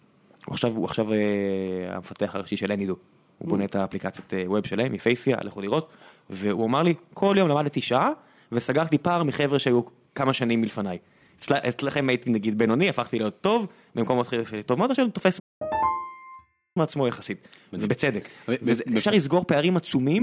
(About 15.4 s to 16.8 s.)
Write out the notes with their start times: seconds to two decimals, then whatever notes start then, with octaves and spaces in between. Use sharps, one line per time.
15.61 D#5
15.72 A5
15.82 C6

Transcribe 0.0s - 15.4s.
הוא עכשיו, הוא עכשיו אה, המפתח הראשי של אנידו. הוא בונה את האפליקציית אה, ווב שלהם, יפייפיה, לכו לראות. והוא אמר לי, כל יום למדתי שעה, וסגרתי פער מחבר'ה שהיו כמה שנים מלפניי. אצל- אצלכם הייתי נגיד בינוני, הפכתי להיות טוב, במקומות אחרים הייתי טוב מאוד, עכשיו תופס